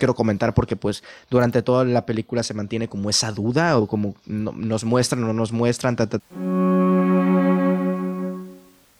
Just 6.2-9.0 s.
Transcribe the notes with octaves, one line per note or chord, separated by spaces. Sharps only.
F#3 C#4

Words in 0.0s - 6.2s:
quiero comentar porque pues durante toda la película se mantiene como esa duda o como nos muestran o no nos muestran, tal, tal,